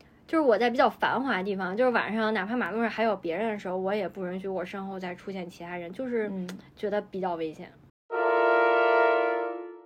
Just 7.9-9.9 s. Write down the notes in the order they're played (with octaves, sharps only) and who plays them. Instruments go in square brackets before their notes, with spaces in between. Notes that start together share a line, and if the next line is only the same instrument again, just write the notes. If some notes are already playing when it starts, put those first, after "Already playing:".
[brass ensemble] E4 F4 A4 A#4 D5 E5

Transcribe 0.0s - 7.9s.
就是我在比较繁华的地方，就是晚上哪怕马路上还有别人的时候，我也不允许我身后再出现其他人，就是嗯觉得比较危险。